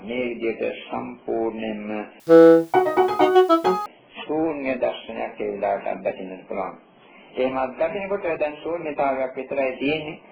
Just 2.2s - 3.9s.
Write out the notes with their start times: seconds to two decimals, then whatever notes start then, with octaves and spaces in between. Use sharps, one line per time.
2.29 E3
2.74 F#4 F#5
2.85 D#4 D#5
2.97 F#4 F#5
3.08 G#4 G#5
3.19 D#4 F#4 F#5
3.35 F#4
3.49 E4
3.64 F#3 G#4 G#5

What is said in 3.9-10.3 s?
ශූන්‍ය දර්ශනයක් ඒ විදිහට අත්දකින්න පුළුවන්. එහෙම අත්දකිනකොට දැන් ශූන්‍යතාවයක් විතරයි තියෙන්නේ.